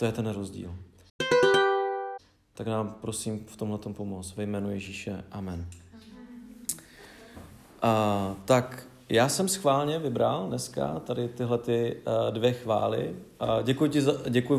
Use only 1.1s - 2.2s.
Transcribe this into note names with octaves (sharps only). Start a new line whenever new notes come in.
C5
B4
G4
G5